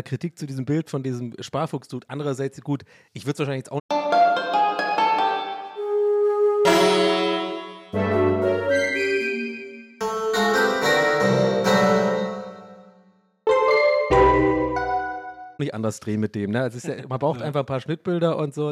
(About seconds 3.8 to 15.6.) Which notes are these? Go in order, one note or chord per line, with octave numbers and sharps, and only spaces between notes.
D4
F5
C5
G#4
G#5
A4
G4
G#4
F#3 E4
G2 A3 G#4 E5
F#4
A#4 C#5
C#4 G6 B6 C7
G4 G6 D7 D#7
A#3
A3
G#3 A3 F4 F#4
C4 G4 B4
D3 D#3 B3 E4 F#4 A#4
C2 A#2 F3
G#2 F#3 G3 A3 F#4 E5
A4 C5 C6
D5 C7
B1 D#4 G4 B4 C5 B5
F#5